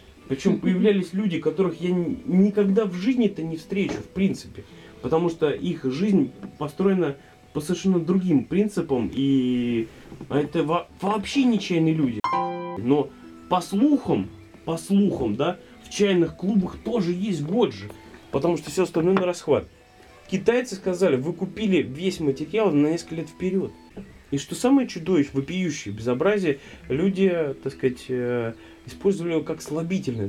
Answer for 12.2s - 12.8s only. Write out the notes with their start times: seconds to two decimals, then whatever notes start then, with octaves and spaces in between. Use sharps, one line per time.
12.24 C6
12.33 F3 G5 B5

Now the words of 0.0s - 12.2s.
Причем появлялись люди, которых я никогда в жизни-то не встречу, в принципе. Потому что их жизнь построена по совершенно другим принципам. И это во вообще не чайные люди.